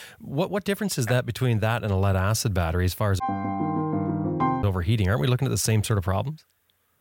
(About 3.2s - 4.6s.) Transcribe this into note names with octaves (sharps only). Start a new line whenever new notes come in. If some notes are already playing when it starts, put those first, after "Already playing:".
Already playing: G5 C6
G2
G2
D#3
D#3
G2
D#3
F2
C3 G5 C6